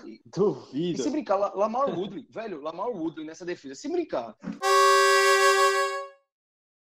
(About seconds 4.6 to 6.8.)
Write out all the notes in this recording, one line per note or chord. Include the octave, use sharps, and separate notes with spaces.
G4 C#5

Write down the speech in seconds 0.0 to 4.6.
E Duvido. se brincar, La- Lamar Woodley, velho, Lamar Woodley nessa defesa, se brincar,